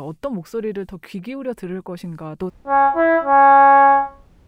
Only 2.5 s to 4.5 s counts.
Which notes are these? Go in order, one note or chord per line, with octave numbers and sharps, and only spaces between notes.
C#4
E4
C#4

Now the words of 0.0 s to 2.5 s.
어떤 목소리를 더귀 기울여 들을 것인가도